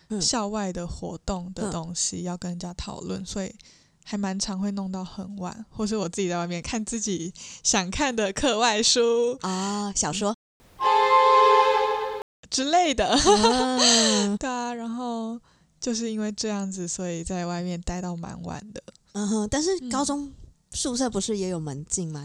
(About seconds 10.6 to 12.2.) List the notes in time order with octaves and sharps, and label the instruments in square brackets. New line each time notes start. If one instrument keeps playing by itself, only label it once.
[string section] G#4 A4 C5 [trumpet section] C6